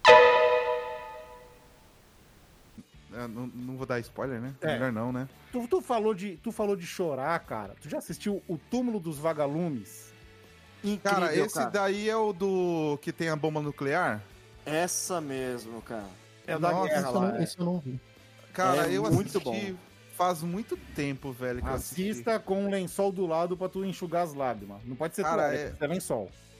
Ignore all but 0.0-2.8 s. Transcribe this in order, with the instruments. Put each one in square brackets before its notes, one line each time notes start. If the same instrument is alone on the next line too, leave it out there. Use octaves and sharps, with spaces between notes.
[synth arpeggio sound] B4 D#5 A5 B5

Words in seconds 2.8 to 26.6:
Ah, Não, não vou dar spoiler, né? É. Melhor não, né? tu, tu falou de, tu falou de chorar, cara. Tu já assistiu O Túmulo dos Vagalumes? incrível, Cara, esse cara. daí é o do que tem a bomba nuclear? Essa mesmo, cara. É da Nossa, guerra lá. não, esse eu não vi. Cara, É eu muito assisti faz muito tempo, velho, que eu assisti. Assista com um lençol do lado pra tu enxugar as lágrimas. Não pode ser Cara, toalha, é- ser lençol.